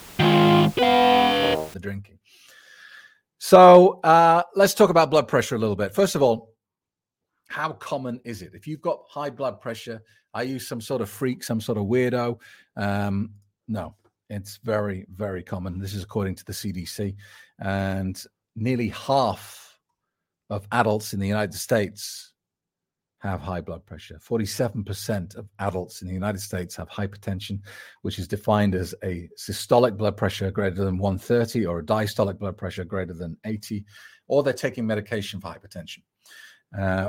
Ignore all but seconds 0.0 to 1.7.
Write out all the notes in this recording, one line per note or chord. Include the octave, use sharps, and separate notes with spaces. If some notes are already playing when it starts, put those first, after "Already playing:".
D#3 G#3 F4
B3 B4 F5
D#2